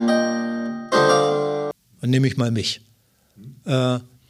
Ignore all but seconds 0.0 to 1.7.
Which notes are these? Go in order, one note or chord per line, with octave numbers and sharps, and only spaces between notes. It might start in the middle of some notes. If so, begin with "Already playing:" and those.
Already playing: A#2 G3 D4 F4
D#5 G5
D3 G3 D4 F4 C5 D#5
D5 F5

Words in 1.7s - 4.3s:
Und nehme ich mal mich. Äh,